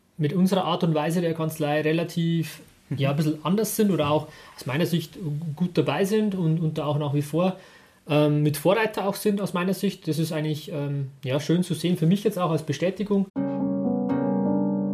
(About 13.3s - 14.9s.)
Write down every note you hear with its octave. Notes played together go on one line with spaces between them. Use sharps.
C#3 G3 A#3 C#4
C#4
B3
C#3 G3 A#3 C#4
D4